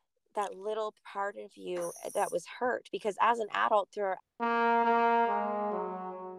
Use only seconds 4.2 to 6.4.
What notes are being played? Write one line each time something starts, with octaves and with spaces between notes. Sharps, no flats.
A#3
A#3
G#3
F#3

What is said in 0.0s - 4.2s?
that little part of you eh, that was hurt because as an adult through our